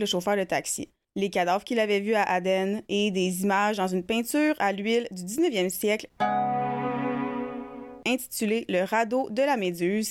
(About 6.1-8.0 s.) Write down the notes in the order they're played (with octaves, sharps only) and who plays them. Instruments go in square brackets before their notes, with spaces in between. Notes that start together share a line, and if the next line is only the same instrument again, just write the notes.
[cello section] C#3 B3 [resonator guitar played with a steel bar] G#3 F#5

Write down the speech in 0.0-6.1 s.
chauffeur de taxi. Les cadavres qu'il avait vus à Aden et des images dans une peinture à l'huile du 19e siècle